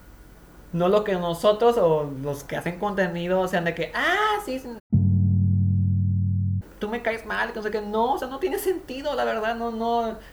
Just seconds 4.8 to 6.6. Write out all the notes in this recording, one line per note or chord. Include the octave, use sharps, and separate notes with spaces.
G2 C#3 F#3 A3